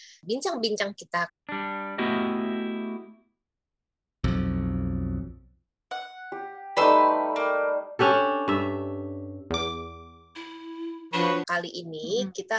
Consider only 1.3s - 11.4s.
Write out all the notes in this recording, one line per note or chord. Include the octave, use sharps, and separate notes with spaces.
G3 D4
A3 B3 E4 F#4 G4 D#5
B1 F2
F#5
G4
G3 A3 D#4 B4 C6 E6
A#3
C#4 D4 G4 A4
G2 E5
E2 D6
E4
F3 D4 F#4 B4 C#5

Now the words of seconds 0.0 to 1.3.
bincang-bincang kita